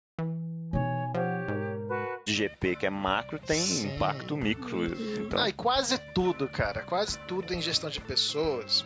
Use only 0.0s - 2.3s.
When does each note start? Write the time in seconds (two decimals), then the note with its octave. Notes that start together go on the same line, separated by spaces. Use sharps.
0.18 E3
0.73 B2 D#4 C#5 G#5
1.14 F3 G4 C#5 F#5
1.48 G#2 A#4
1.88 F#4 B4 A5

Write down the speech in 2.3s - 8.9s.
de GP que é macro tem Sim. impacto micro. Então, Ah, e quase tudo, cara. Quase tudo em gestão de pessoas.